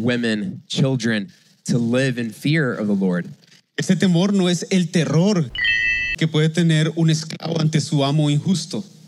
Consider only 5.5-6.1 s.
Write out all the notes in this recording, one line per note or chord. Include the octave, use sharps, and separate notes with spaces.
A#6 B6 E7 F#7 G7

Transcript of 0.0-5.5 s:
women, children to live in fear of the Lord. Este temor no es el terror